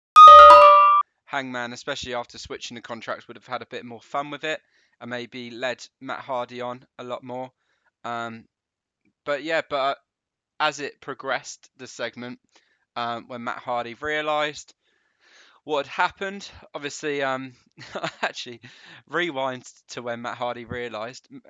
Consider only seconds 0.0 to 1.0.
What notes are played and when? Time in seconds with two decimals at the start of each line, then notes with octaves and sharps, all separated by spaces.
0.16 D#6
0.27 D5
0.39 F6
0.50 B5
0.62 D6